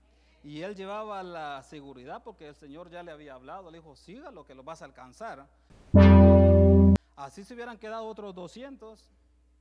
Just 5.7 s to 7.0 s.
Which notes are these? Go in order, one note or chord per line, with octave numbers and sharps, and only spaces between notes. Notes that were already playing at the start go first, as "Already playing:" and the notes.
F2 G3